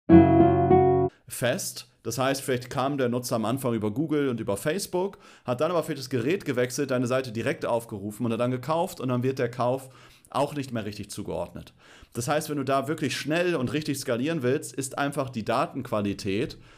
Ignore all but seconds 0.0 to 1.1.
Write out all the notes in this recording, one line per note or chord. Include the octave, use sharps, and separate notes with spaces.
F#2 C#3 F#3 E4
F4
F#4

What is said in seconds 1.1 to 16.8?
fest. Das heißt, vielleicht kam der Nutzer am Anfang über Google und über Facebook, hat dann aber vielleicht das Gerät gewechselt, deine Seite direkt aufgerufen und hat dann gekauft und dann wird der Kauf auch nicht mehr richtig zugeordnet. Das heißt, wenn du da wirklich schnell und richtig skalieren willst, ist einfach die Datenqualität